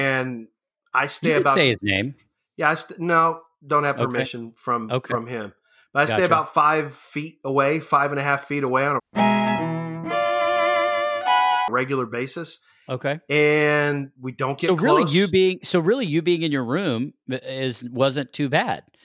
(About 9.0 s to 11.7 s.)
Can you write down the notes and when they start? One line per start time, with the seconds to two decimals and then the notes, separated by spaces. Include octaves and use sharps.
9.14 B2 G#3 E5 G#5 A#5
9.57 E3
10.07 F4 D5
11.23 F#5 G#5 B5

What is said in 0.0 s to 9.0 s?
and I stay You about say his name. yeah, I st- no, don't have Okay. permission from Okay. from him. But I stay about five feet away, five and a half feet away on a